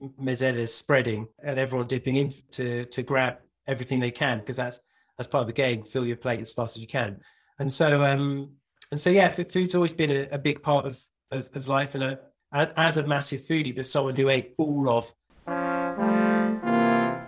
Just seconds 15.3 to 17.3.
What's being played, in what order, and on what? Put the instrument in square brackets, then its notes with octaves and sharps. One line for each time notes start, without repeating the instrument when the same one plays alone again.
[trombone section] F3 C#4
[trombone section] F3 G3 [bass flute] A3
[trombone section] C3 E3 F4 [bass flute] A#3